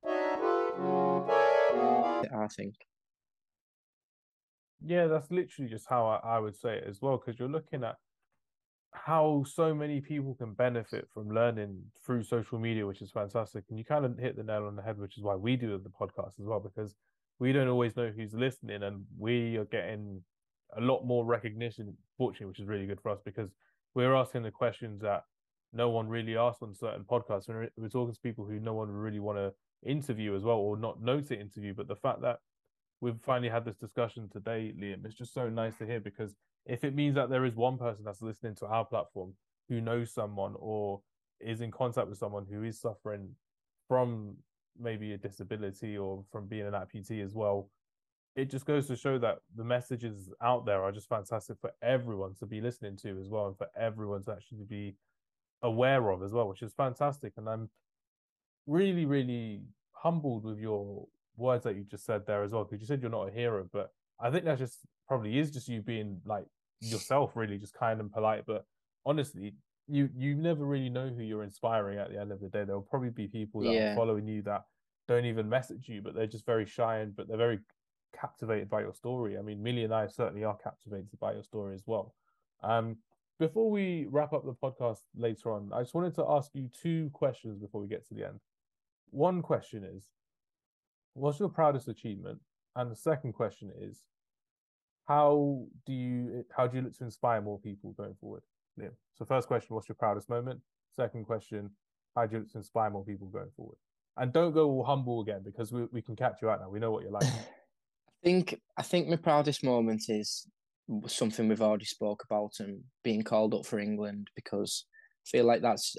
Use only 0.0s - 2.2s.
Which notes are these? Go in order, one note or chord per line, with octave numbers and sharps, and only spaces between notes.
D4 D#4 F#4 C#5 D#5 E5
F4 G4 A4 B4
C#3 F#3 C#4 F4 F#4
A4 A#4 C#5 D5 E5 G#5
B2 A#3 B3 F#4 G#4
E4 F4 G#4 D5 F5